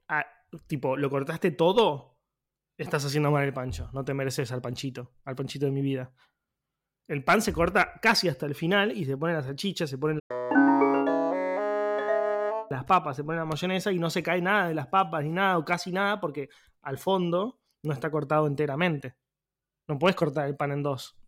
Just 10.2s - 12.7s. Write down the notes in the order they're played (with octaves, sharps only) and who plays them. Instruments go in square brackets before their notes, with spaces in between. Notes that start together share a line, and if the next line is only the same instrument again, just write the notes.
[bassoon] B2
[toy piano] D#4
[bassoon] C#3 [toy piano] C#4
[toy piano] E4
G#4
B4
[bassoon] E3 [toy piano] D#5
[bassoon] F#3
G#3
[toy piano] D#5
E5
[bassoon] A3